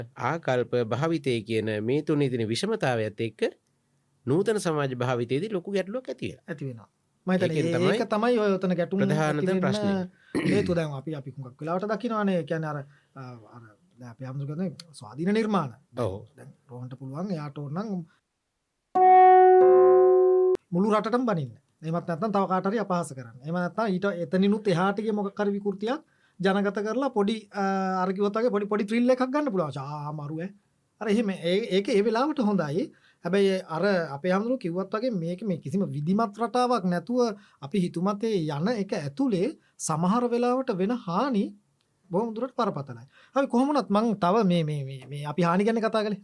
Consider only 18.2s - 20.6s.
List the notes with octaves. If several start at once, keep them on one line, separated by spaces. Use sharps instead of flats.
F#4
C5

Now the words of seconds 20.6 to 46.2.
මුළු රටටම බනින්න. එහෙමත් නැත්නම් තව කාට හරි අපහාස කරන්න. එහෙම නැත්නම් ඊට එතනිනුත් එහාට ගිය මොකක් හරි විකෘතියක් ජනගත කරලා පොඩි අ, අර කිව්වත් වගේ පොඩි පොඩි ත්‍රිල් එකක් ගන්න පුළුවන්. ආ මරු ඈ. අර එහෙම ඒක ඒ වෙලාවට හොඳයි හැබැයි අර අපේ හමුදුරු කිව්වත් වගේ මේක මේ කිසිම විධිමත් රටාවක් නැතුව අපි හිතුමතේ යන එක ඇතුලේ සමහර වෙලාවට වෙන හානි බොහොම දුරට පරපතලයි. අපි කොහොමනත් මං තව මේ මේ මේ මේ අපි හානි ගැන කතා කළේ.